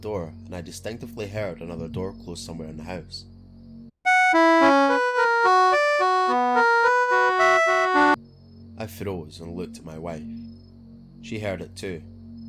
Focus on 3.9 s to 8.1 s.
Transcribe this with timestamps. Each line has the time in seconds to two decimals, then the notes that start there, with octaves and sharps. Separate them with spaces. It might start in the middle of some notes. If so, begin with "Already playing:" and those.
4.06 F#5
4.34 E4
4.61 C#4
4.89 B4
5.17 A#4
5.45 F#4
5.72 D5
6.00 F#4
6.28 B3
6.55 A#4
6.83 B4
7.11 F#4
7.39 E5
7.67 F#4
7.95 D4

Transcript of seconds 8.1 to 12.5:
I froze and looked at my wife. She heard it too.